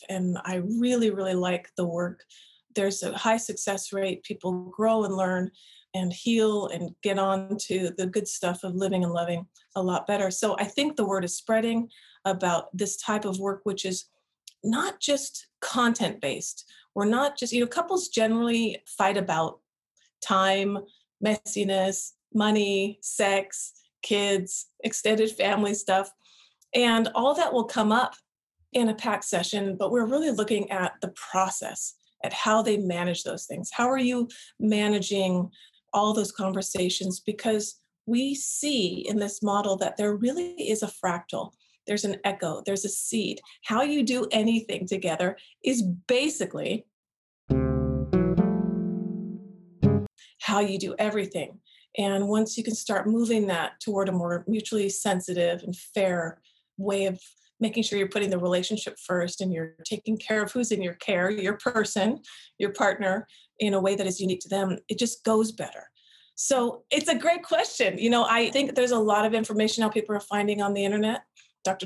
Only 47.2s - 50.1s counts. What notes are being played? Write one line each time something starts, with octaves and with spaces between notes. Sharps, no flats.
D2 C3
B1 E3 F#3
F3 G3 A3
G2 C#3 G3 G#3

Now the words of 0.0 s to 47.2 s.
And I really, really like the work. There's a high success rate. People grow and learn and heal and get on to the good stuff of living and loving a lot better. So I think the word is spreading about this type of work, which is not just content based. We're not just, you know, couples generally fight about time, messiness, money, sex, kids, extended family stuff. And all that will come up in a PACT session, but we're really looking at the process, at how they manage those things. How are you managing all those conversations? Because we see in this model that there really is a fractal. There's an echo, there's a seed. How you do anything together is basically